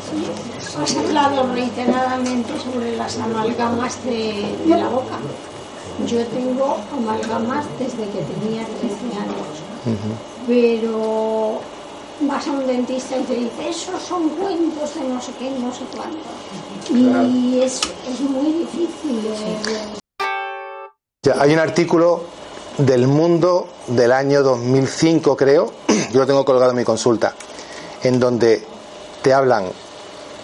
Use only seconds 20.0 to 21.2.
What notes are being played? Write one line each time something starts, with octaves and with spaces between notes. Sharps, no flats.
G4 A4 A#4 C#5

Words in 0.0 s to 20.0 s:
Has hablado reiteradamente sobre las amalgamas de, de la boca. Yo tengo amalgamas desde que tenía 13 años, pero vas a un dentista y te dice, esos son cuentos de no sé qué, no sé cuánto. Y es, es muy difícil de... de-